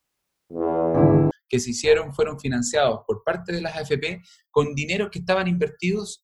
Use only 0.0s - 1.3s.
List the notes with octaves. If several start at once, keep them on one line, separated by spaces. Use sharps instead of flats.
E2
G#1 C#2 D3 E4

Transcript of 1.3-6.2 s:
que se hicieron fueron financiados por parte de las AFP con dineros que estaban invertidos